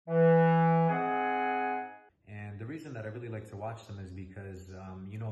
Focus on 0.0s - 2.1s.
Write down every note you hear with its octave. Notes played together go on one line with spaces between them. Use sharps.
E3
G#2 C4 G#4 F#5 G#5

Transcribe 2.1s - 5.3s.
And the reason that I really like to watch them is because um, you know